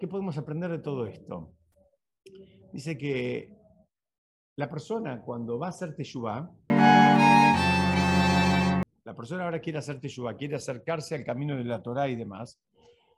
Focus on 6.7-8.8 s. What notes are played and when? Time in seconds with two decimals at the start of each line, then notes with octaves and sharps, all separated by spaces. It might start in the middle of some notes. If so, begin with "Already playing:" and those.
Already playing: D3 G3 A#3
6.78 F#5 G#5
7.17 G#5 A#5
7.56 F2 C#3 F#3 G5 A5
7.95 G5 A5